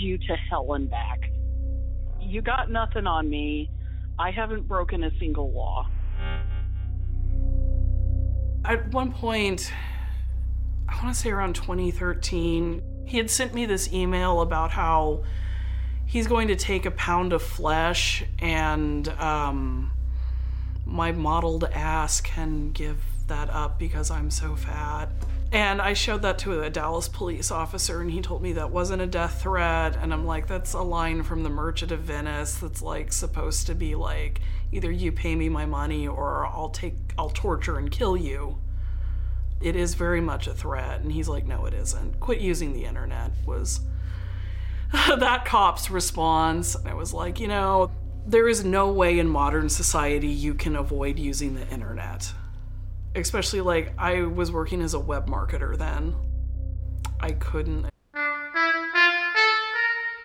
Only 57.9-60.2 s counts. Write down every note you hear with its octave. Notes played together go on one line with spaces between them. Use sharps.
D4
E4
F4
A4
A#4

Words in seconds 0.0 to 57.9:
you to hell and back. You got nothing on me. I haven't broken a single law. At one point, I want to say around 2013, he had sent me this email about how he's going to take a pound of flesh and um, my modeled ass can give that up because I'm so fat. And I showed that to a Dallas police officer, and he told me that wasn't a death threat. And I'm like, that's a line from The Merchant of Venice that's like supposed to be like, either you pay me my money or I'll take, I'll torture and kill you. It is very much a threat. And he's like, no, it isn't. Quit using the internet was that cop's response. I was like, you know, there is no way in modern society you can avoid using the internet. Especially like I was working as a web marketer then. I couldn't,